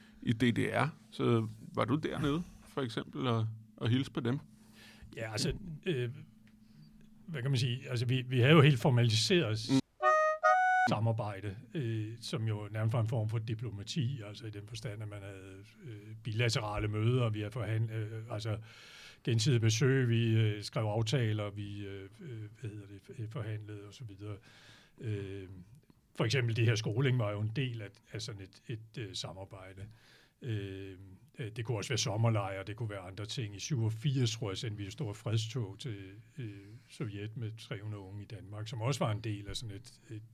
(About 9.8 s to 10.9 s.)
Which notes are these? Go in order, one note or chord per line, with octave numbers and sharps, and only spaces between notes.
F#4 D#5
D#5 F#5